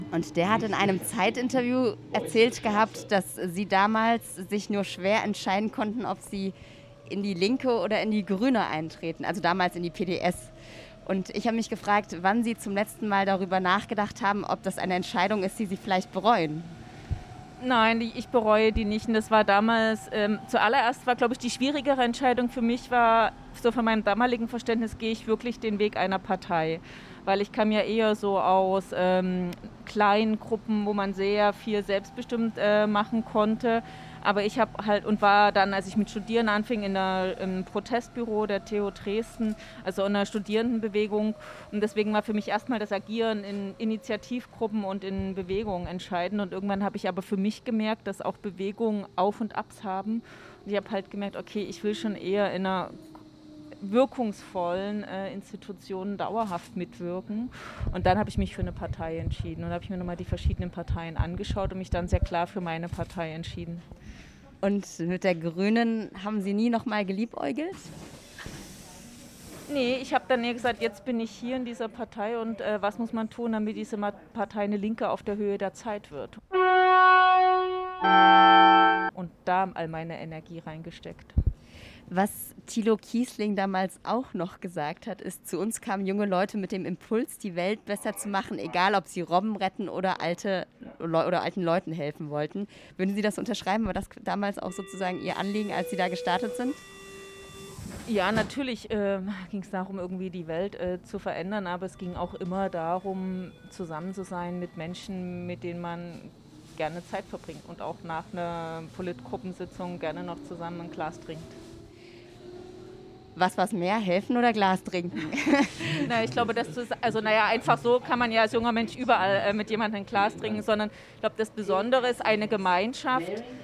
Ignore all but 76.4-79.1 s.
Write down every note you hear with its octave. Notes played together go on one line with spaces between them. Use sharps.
F#4
F#3 E4 A4 G5 A5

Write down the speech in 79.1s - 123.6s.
Und da all meine Energie reingesteckt. Was Thilo Kiesling damals auch noch gesagt hat, ist, zu uns kamen junge Leute mit dem Impuls, die Welt besser zu machen, egal ob sie Robben retten oder, alte, oder alten Leuten helfen wollten. Würden Sie das unterschreiben? War das damals auch sozusagen Ihr Anliegen, als Sie da gestartet sind? Ja, natürlich äh, ging es darum, irgendwie die Welt äh, zu verändern, aber es ging auch immer darum, zusammen zu sein mit Menschen, mit denen man gerne Zeit verbringt und auch nach einer Politgruppensitzung gerne noch zusammen ein Glas trinkt. Was was mehr, helfen oder Glas trinken? Na, ich glaube, dass du, also naja, einfach so kann man ja als junger Mensch überall äh, mit jemandem ein Glas trinken, sondern ich glaube, das Besondere ist eine Gemeinschaft,